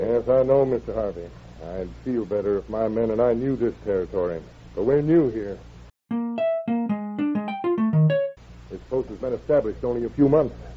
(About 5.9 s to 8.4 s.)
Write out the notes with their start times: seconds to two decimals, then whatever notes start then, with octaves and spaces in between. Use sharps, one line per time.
6.11 A#3
6.38 E5
6.68 A#3
6.89 G#3
7.19 D4
7.35 G#3
7.48 G5
7.64 F4
7.78 A3
7.93 D#3
8.10 C#5